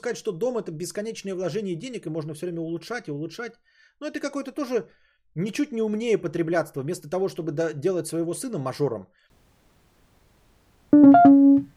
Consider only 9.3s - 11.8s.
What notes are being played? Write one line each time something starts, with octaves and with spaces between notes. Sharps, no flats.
D4
C#4
F5
C#4